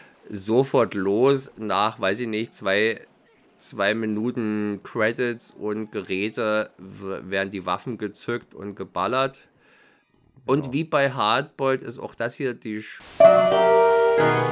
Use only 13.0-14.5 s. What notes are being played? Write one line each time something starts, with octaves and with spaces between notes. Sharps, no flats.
F#3 D5 E5
G4 A#4
B2 D#3 B3 G#4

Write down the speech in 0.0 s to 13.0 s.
sofort los nach, weiß ich nicht, zwei, zwei Minuten Credits und Geräte werden die Waffen gezückt und geballert. Und genau. wie bei Hardboiled ist auch das hier die,